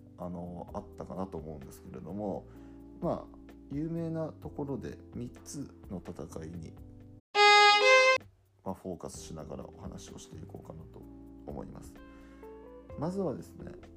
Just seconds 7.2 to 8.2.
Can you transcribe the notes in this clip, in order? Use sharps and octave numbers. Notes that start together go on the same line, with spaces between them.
G#4
C5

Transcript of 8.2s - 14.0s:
まあ、フォーカスしながらお話をしていこうかなと思います。まずはですね